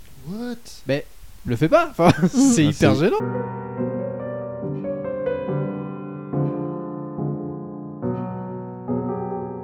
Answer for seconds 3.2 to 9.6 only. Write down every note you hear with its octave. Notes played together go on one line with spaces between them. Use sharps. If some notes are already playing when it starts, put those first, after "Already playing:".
Already playing: B2 G3 A#4
B4
B2 G3 C5
C#5
D5
D5
D3 G3
C#5
C5
B4
D3 G3
D3 F3 G#3
D3 F3 G#3
B2 F#3
B2 F#3 G#4
G4
G4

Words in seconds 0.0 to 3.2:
What? Mais le fais pas. Enfin, c'est Ah, hyper c'est gênant.